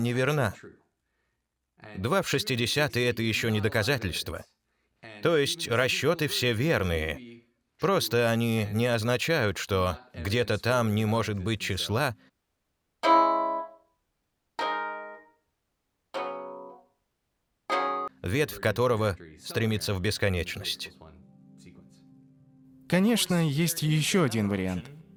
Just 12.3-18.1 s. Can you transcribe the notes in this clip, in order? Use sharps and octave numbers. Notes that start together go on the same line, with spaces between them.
C#3 G#3 C#4 E4
G#3 D#4 A#4
C#3 F#3 B3
D#3 F#3 C#4 G#4